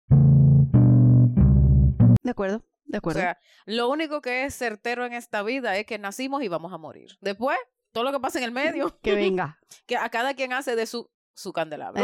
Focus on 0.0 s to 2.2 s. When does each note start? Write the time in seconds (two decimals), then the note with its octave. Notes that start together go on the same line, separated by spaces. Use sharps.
0.10 E2 C#3 E3 A3
0.73 B2 G3 B3 D4
1.37 C#2 B2 G3
2.00 A#2 F#3 B3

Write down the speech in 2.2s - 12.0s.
De acuerdo, de O acuerdo. sea, lo único que es certero en esta vida es que nacimos y vamos a morir. Después, todo lo que pasa en el medio, que venga. que a cada quien hace de su, su candelabro.